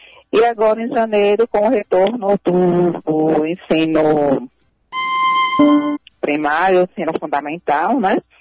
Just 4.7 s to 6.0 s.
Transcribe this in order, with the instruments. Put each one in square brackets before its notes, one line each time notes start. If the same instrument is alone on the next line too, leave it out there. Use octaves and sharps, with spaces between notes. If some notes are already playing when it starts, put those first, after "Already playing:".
[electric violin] C6
[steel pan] D4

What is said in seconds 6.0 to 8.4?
primário, ensino fundamental, né?